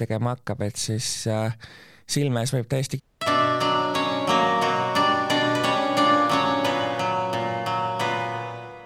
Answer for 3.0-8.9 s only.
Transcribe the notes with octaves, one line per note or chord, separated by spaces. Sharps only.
E5
B2 D4 D5
F#3 D4 D5
B2 C#4 C#5
F#3 A#3 A#4
B2 F#3 F#4
G3 D4 D5
B2 D4 D5
B4
G3 C#4 C#5
A#2 D4 D5
F#3 C#4 C#5
A#2 B3 B4
F#3
A#2
F#3
A#2 B3 B4